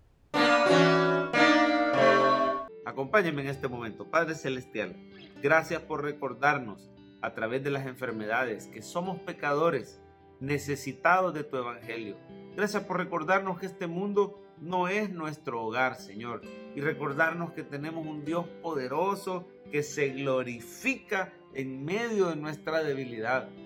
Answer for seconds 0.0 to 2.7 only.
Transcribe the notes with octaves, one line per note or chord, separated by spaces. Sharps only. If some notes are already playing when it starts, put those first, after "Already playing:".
A#3 B3 D4
E3 C#4 F#4
A#3 D4 D#4
C3 A3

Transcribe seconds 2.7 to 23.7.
Acompáñenme en este momento, Padre Celestial. Gracias por recordarnos a través de las enfermedades que somos pecadores necesitados de tu evangelio. Gracias por recordarnos que este mundo no es nuestro hogar, Señor, y recordarnos que tenemos un Dios poderoso que se glorifica en medio de nuestra debilidad.